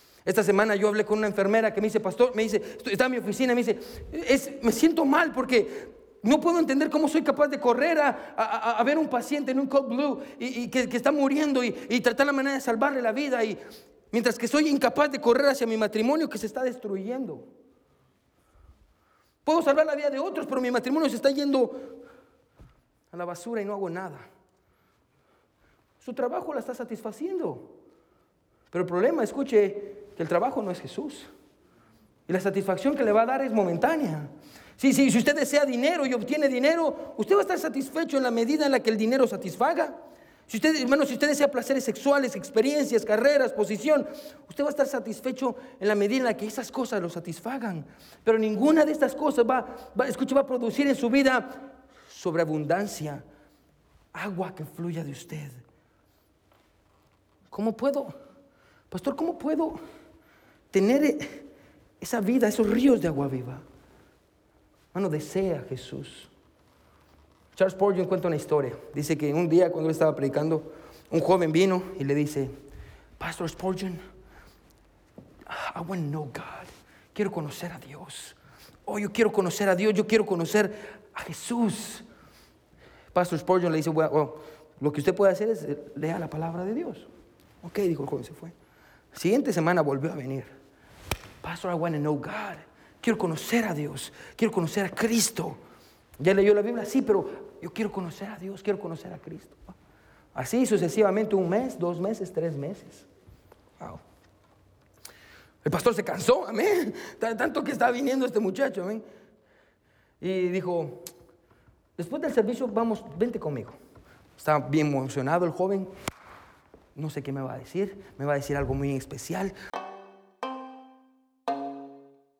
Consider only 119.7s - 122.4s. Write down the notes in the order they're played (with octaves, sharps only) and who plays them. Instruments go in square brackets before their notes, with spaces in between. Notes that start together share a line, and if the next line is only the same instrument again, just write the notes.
[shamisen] G3 F#4
C4
C#3 F5